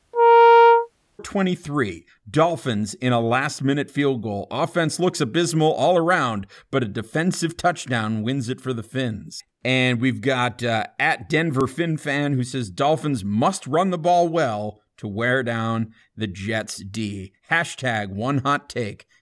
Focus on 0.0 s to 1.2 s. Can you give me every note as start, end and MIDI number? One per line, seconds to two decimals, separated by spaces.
0.16 0.80 70